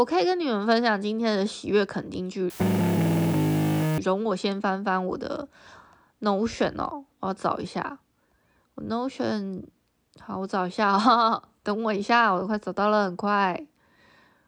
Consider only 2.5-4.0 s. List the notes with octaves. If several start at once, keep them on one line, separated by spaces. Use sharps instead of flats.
G#2 F#3
F3
E3
D#3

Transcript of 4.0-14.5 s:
容我先翻翻我的 Notion 哦，我要找一下 我 Notion。好，我找一下哦，等我一下，我快找到了，很快。